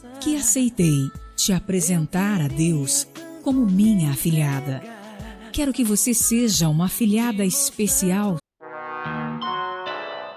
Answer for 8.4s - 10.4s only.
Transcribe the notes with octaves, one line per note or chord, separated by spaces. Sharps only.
B2 D#3
D#2
F#3 F#4 C6
B1 G#2 D5 E5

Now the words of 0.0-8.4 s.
que aceitei te apresentar a Deus como minha afilhada. Quero que você seja uma afilhada especial